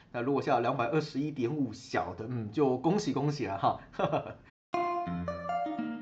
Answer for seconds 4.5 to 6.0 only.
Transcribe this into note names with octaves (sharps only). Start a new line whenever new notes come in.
F4
F2
D5
F5
D#4
A#3